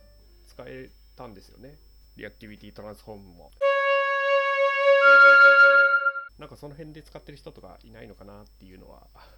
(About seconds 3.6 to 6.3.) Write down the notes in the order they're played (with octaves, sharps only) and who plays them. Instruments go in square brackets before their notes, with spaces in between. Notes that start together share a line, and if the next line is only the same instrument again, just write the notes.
[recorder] C#5
[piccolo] F6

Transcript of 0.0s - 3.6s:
使えたんですよね。Reactivity Transform も。